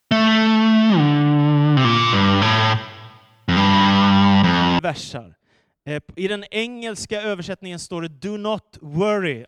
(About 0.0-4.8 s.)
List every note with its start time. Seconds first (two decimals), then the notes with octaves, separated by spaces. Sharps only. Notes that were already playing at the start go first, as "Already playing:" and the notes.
0.11 A3
0.98 D3
1.77 C3
1.85 A#2
2.13 G2
2.42 A2
3.49 F2
3.57 G2
4.43 F2